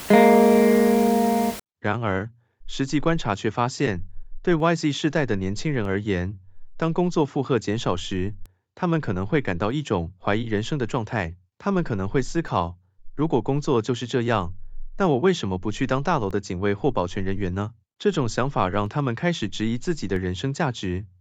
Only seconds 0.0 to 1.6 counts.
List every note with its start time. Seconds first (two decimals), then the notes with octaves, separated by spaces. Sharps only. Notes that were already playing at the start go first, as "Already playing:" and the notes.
0.10 G#3 A#3